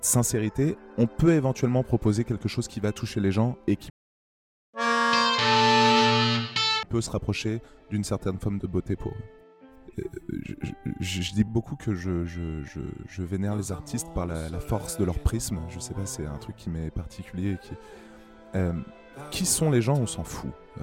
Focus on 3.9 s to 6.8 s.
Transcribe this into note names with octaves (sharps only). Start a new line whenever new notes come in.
A#3 C#5
C5
A#2 A4 D5
A4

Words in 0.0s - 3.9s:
sincérité, on peut éventuellement proposer quelque chose qui va toucher les gens et qui